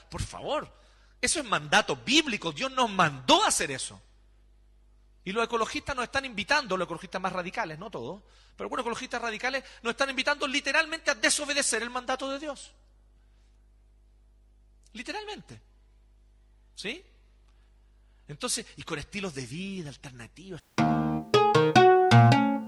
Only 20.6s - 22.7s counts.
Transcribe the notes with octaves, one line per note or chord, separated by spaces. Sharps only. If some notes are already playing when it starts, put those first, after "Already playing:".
D#2
G#4
D#3
F#4
A#2
C#4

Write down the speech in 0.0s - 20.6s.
por favor, eso es mandato bíblico. Dios nos mandó a hacer eso. Y los ecologistas nos están invitando, los ecologistas más radicales, no todos, pero algunos ecologistas radicales nos están invitando literalmente a desobedecer el mandato de Dios. Literalmente. ¿Sí? Entonces, y con estilos de vida alternativos,